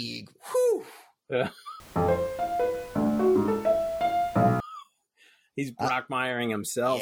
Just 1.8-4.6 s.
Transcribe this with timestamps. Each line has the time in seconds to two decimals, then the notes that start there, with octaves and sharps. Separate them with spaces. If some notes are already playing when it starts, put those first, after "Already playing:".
1.96 F2
2.08 C5
2.39 F5
2.59 B4
2.95 D2
3.19 F#4
3.35 G#2
3.48 A4
3.65 E5
4.01 F5
4.36 B1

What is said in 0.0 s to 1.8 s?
League. Whew.